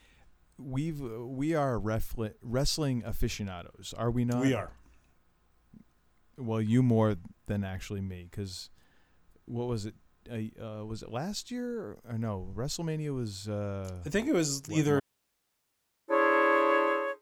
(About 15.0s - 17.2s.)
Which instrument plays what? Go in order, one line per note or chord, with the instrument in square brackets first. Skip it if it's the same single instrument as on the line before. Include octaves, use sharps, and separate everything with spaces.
[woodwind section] D4 E4 G#4 A4 C5 C#5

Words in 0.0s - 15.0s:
we've we are refle- wrestling aficionados, are we not? we are. Well, you more than actually me, because what was it? Uh, was it last year or no? WrestleMania was. Uh, I think it was What, either.